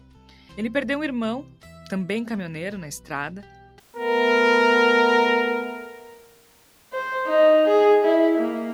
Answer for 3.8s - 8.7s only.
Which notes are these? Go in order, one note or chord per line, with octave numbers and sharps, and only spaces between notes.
A3 B3 A#4
C5
D#4
G#4
E4
A#3